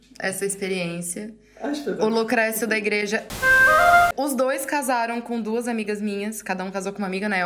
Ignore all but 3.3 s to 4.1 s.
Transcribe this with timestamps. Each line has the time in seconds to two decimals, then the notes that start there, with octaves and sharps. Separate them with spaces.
3.42 C5
3.68 D#5
3.79 F5
3.92 F5